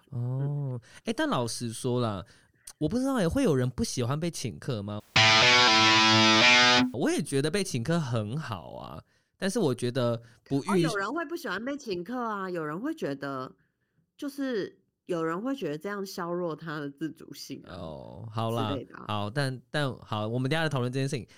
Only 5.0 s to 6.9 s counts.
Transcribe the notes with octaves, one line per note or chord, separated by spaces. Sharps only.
A2
B2
A2
B2